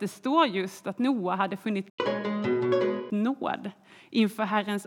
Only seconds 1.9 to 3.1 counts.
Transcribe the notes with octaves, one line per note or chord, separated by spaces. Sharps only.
B4
G#3 C#5
G#3
B2
B2
C#5
G#3 B4